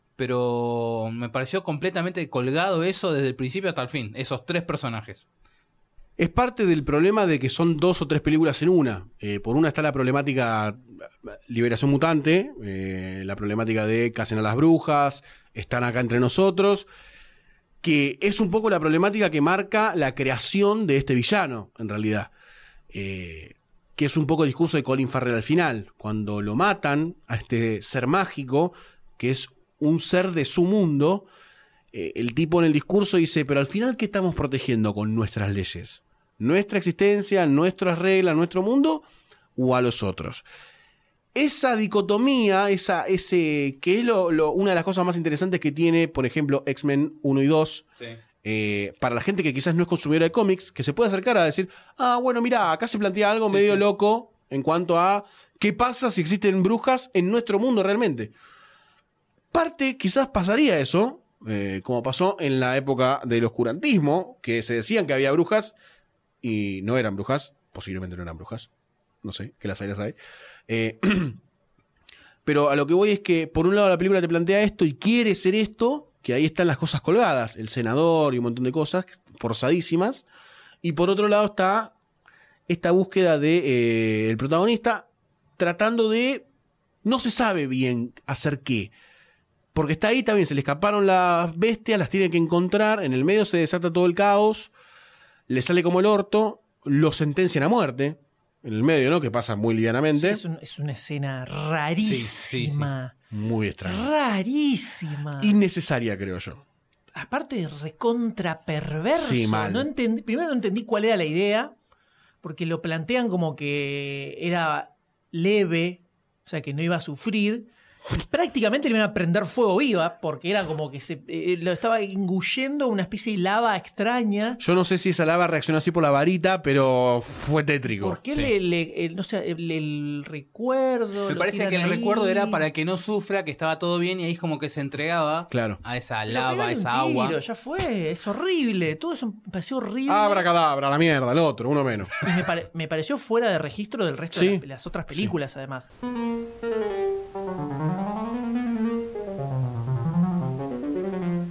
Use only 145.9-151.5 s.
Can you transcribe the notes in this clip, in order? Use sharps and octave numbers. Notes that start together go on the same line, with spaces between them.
B3
A#3
A#3
A3
G#3
G3
G3
F#3
D3
C#3
D#3
F#3
G3
G#3
A3
A#3
B3
A#3
B3
A#3
A3
A#3
G#3
G3
C#3
C3
B2
A#2
C3
A#2
E3
F3
F#3
F3
C3
C#3
B2
D3
F#3
G3
F#3
F3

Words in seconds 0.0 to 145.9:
Pero me pareció completamente colgado eso desde el principio hasta el fin. Esos tres personajes. Es parte del problema de que son dos o tres películas en una. Eh, por una está la problemática Liberación Mutante, eh, la problemática de Casen a las Brujas, están acá entre nosotros, que es un poco la problemática que marca la creación de este villano, en realidad. Eh, que es un poco el discurso de Colin Farrell al final, cuando lo matan a este ser mágico, que es un ser de su mundo, eh, el tipo en el discurso dice, pero al final, ¿qué estamos protegiendo con nuestras leyes? ¿Nuestra existencia, nuestras reglas, nuestro mundo o a los otros? Esa dicotomía, esa, ese, que es lo, lo- una de las cosas más interesantes que tiene, por ejemplo, X-Men 1 y 2, eh, para la gente que quizás no es consumidora de cómics, que se puede acercar a decir, ah, bueno, mira, acá se plantea algo medio loco en cuanto a qué pasa si existen brujas en nuestro mundo realmente. Parte quizás pasaría eso, eh, como pasó en la época del oscurantismo, que se decían que había brujas y no eran brujas, posiblemente no eran brujas, no sé, que las hay, las hay. Eh, pero a lo que voy es que por un lado la película te plantea esto y quiere ser esto, que ahí están las cosas colgadas, el senador y un montón de cosas forzadísimas, y por otro lado está esta búsqueda de eh, protagonista tratando de no se sabe bien hacer qué. Porque está ahí también, se le escaparon las bestias, las tiene que encontrar, en el medio se desata todo el caos, le sale como el orto, lo sentencian a muerte, en el medio, ¿no? Que pasa muy livianamente. Es, un- es una escena rarísima. Muy extraño. Rarísima. Innecesaria, creo yo. Aparte, recontra perverso. Sí, mal. No entendí, primero no entendí cuál era la idea, porque lo plantean como que era leve, o sea, que no iba a sufrir. Prácticamente le iban a prender fuego viva, porque era como que se eh, lo estaba engullendo una especie de lava extraña. Yo no sé si esa lava reaccionó así por la varita, pero fue tétrico. ¿Por qué le, le- el- no sé, el, el recuerdo? Me parece que el ahí? recuerdo era para que no sufra, que estaba todo bien y ahí es como que se entregaba Claro. a esa lava, un esa agua. tiro, Ya fue, es horrible. Todo eso me pareció horrible. Abra cadabra, la mierda, el otro, uno menos. Me, pare- me pareció fuera de registro del resto Sí. de las, las otras películas, además.